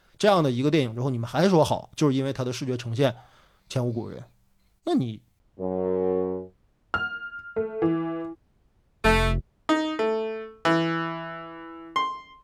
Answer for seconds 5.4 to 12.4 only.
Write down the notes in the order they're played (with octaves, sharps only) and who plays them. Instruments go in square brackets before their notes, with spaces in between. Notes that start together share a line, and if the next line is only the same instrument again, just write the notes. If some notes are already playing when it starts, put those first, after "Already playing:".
[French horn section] F#2
[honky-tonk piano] F6
A3
E3
[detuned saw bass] F1 [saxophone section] A3
[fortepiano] D#4
A3
E3
C6